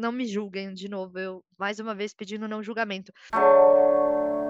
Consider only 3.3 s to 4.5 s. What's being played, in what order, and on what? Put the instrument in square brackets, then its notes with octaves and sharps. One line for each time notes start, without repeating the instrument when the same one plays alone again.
[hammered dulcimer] D3 F#3 A3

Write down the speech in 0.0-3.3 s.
Não me julguem de novo. Eu, mais uma vez, pedindo não julgamento.